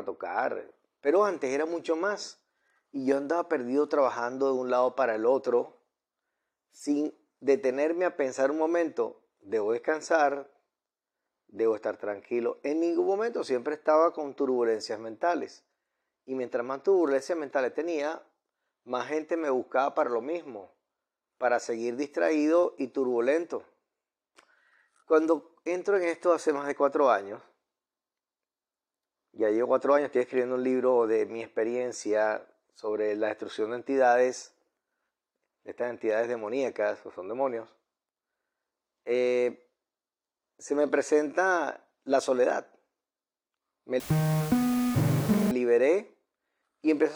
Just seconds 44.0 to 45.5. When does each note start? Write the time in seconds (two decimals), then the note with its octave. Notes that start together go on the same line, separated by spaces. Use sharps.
44.10 D#3
44.52 B3
44.95 A2 C3 D#3
45.29 G3 A3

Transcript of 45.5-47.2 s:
liberé y empecé